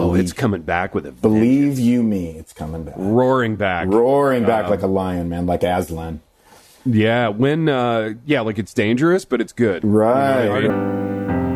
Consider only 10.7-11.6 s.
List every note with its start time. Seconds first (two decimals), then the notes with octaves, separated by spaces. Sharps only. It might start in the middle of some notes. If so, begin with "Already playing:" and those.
Already playing: G#2 G3 B3 D4
11.28 F1 F2 C3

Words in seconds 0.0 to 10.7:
Oh, believe. it's coming back with a believe you me, it's coming back. roaring back. Roaring back Um, like a lion, man, like Aslan. Yeah, when uh yeah, like it's dangerous, but it's good. Right, You know what I mean?